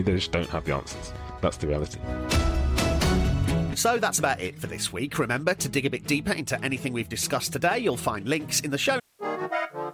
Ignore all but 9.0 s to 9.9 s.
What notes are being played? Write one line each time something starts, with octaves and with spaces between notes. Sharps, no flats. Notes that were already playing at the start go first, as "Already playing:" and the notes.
D#3 G3 A#3 G#4
G#2 D#3 F3 F#4
E4 D#5 F5 F#5
D3 F3